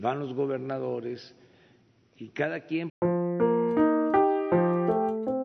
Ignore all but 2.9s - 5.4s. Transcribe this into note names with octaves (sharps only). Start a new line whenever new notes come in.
F3
A#3
D#4
G4
F3
A3
C4